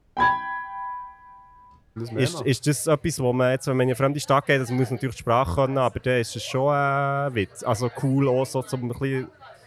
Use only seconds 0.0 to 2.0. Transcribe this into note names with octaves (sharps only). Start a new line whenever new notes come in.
G5 B5 G#6